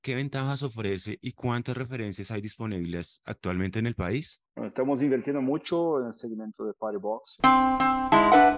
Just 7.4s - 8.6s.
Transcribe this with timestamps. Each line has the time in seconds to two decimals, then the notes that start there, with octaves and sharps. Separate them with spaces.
7.44 C4
7.80 C4
8.12 G#2 G#3 E4 A5
8.32 D4 B4 E5 F#5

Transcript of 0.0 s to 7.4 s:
¿Qué ventajas ofrece y cuántas referencias hay disponibles actualmente en el país? estamos invirtiendo mucho en el segmento de Paribox.